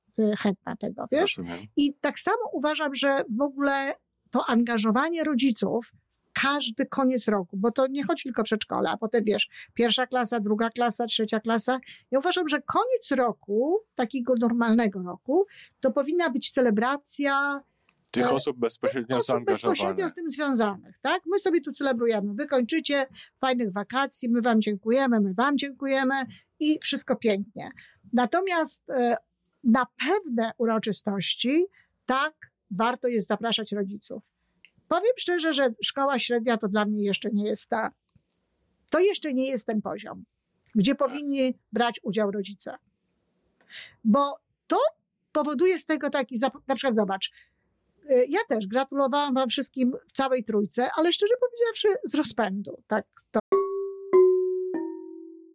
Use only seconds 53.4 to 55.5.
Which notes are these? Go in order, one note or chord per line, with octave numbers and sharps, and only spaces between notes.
G4
F#4
E4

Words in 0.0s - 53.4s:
chętna tego, wiesz? I tak samo uważam, że w ogóle to angażowanie rodziców każdy koniec roku, bo to nie chodzi tylko o przedszkole, a potem wiesz, pierwsza klasa, druga klasa, trzecia klasa. Ja uważam, że koniec roku, takiego normalnego roku, to powinna być celebracja Tych e, osób bezpośrednio osób zaangażowanych. bezpośrednio z tym związanych, tak? My sobie tu celebrujemy. Wy kończycie fajnych wakacji, my wam dziękujemy, my wam dziękujemy i wszystko pięknie. Natomiast e, na pewne uroczystości, tak, warto jest zapraszać rodziców. Powiem szczerze, że szkoła średnia to dla mnie jeszcze nie jest ta, to jeszcze nie jest ten poziom, gdzie powinni brać udział rodzice. Bo to powoduje z tego taki, na przykład zobacz, ja też gratulowałam wam wszystkim w całej trójce, ale szczerze powiedziawszy z rozpędu tak to